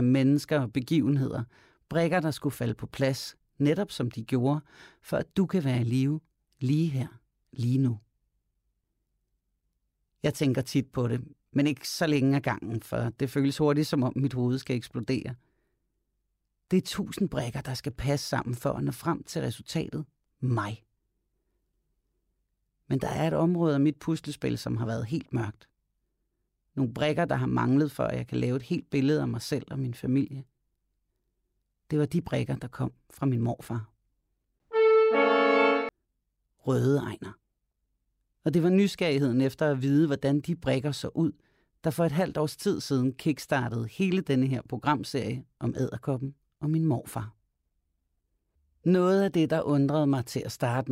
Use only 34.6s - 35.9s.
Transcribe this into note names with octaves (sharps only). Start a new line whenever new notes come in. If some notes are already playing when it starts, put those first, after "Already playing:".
A4
A3 A#3 C#4 A4